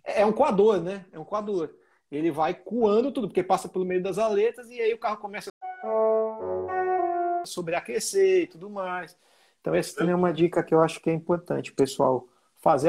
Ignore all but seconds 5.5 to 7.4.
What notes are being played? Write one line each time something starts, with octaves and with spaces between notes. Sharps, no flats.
F#5
A3
F#2
F#4
F4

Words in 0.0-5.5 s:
É um coador, né? É um coador. Ele vai coando tudo, porque passa pelo meio das aletas e aí o carro começa